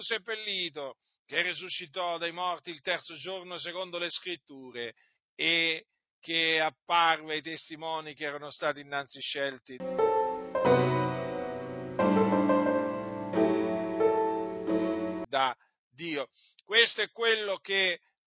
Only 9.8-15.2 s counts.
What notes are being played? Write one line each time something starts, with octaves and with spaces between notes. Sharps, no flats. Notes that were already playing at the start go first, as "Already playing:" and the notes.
Already playing: F#3 C4
A4
C5
C3 F#3 B3 F#4 B4
A2 G3 D4 C5
A4
C5
C5
C5
F#3 A3 E4 G4
A4
F#3 A3 E4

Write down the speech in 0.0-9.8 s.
seppellito, che risuscitò dai morti il terzo giorno secondo le scritture e che apparve ai testimoni che erano stati innanzi scelti